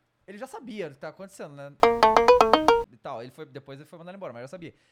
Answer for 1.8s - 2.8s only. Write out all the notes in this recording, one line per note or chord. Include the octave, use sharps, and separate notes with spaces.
A#3
A3
A#3
B4
A3
D#4
A#4